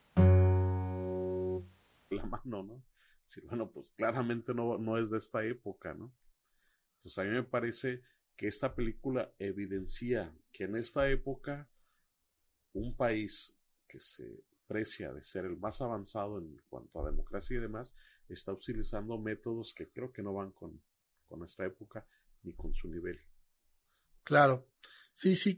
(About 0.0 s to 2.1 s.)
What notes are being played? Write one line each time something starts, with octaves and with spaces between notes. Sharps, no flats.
F#2 F#3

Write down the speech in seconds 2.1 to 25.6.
la mano, ¿no? Decir, bueno, pues claramente no, no es de esta época, ¿no? Entonces a mí me parece que esta película evidencia que en esta época un país que se precia de ser el más avanzado en cuanto a democracia y demás, está utilizando métodos que creo que no van con, con nuestra época ni con su nivel. Claro. Sí, sí,